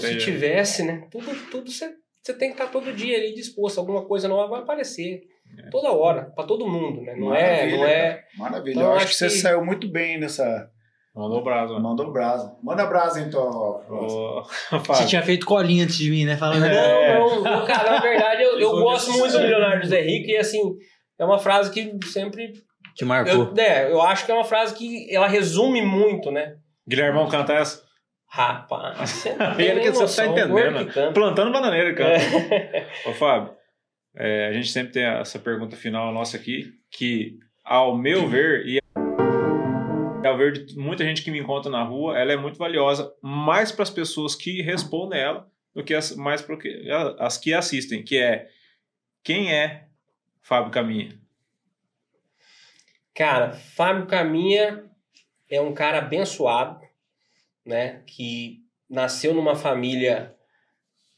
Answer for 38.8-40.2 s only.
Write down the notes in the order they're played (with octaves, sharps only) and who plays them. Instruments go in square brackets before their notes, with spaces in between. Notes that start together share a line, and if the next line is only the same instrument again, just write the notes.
[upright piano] A3 D4 F#4
[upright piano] C3 [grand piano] G4 A#4
[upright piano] D#3 A3
C3
D#3 A3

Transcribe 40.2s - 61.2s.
ao ver de muita gente que me encontra na rua, ela é muito valiosa, mais para as pessoas que respondem ela do que as, mais para as que assistem, que é quem é Fábio Caminha? Cara, Fábio Caminha é um cara abençoado, né? Que nasceu numa família